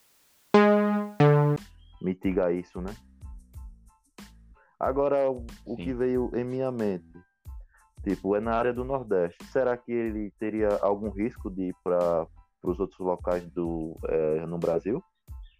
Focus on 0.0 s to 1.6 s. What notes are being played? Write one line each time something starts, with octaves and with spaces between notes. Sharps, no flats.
G#3
D3